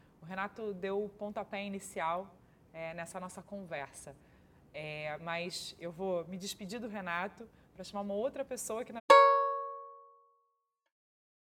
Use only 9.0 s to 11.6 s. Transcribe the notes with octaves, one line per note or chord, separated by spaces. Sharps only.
A#4 C#5